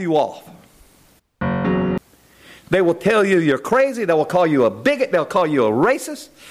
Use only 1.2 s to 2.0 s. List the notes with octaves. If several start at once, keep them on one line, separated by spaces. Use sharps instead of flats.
F#1
E2 C#3 F#3